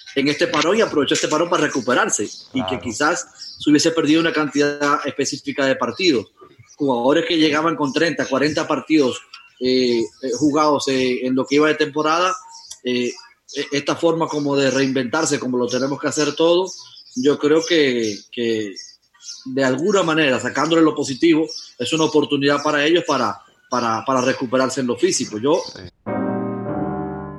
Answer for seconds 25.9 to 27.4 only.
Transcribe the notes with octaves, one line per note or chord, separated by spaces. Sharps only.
A#2 G3 C4 D#4 F#4
D#2 D3 G3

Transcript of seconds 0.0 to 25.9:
en este parón y aprovechó este parón para recuperarse y que quizás se hubiese perdido una cantidad específica de partidos. Jugadores que llegaban con 30, 40 partidos eh, eh, jugados en lo que iba de temporada, e-, esta forma como de reinventarse, como lo tenemos que hacer todos, yo creo que, que de alguna manera, sacándole lo positivo, es una oportunidad para ellos para para, para recuperarse en lo físico. Yo